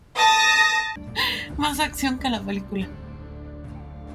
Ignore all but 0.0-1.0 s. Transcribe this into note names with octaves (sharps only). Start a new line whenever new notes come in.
A5 D#6 A#6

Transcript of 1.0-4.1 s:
más acción que la película.